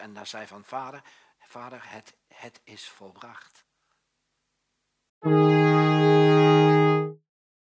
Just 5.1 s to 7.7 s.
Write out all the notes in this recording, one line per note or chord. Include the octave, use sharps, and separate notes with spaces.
D#3 G#4